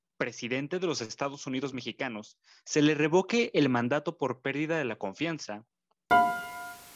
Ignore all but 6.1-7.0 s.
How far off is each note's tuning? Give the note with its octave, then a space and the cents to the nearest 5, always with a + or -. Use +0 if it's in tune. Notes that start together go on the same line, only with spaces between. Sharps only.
F5 +15 B5 +10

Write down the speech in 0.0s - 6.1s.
presidente de los Estados Unidos mexicanos, se le revoque el mandato por pérdida de la confianza